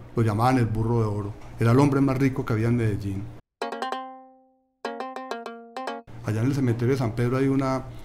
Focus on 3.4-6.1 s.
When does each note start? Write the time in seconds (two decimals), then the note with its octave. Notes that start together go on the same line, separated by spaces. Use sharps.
3.62 A#3 C#4
3.72 A#3 C#4
3.82 C4
3.92 C4
4.85 A#3 C#4
5.00 C4
5.16 C4
5.31 A#3
5.46 A#3
5.76 C4
5.87 A#3 C#4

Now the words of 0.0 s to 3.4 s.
lo llamaban el burro de oro, era el hombre más rico que había en Medellín.